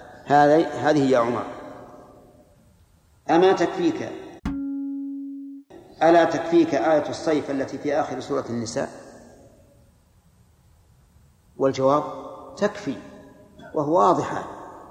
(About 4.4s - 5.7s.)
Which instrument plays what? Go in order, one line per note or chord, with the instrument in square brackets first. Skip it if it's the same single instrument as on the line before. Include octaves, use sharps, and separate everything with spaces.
[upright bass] C#4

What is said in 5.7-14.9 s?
ألا تكفيك آية الصيف التي في آخر سورة النساء؟ والجواب تكفي وهو واضحة